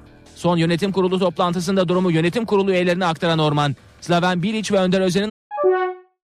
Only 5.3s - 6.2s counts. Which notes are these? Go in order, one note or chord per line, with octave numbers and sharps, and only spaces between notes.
G#5
D5
F#4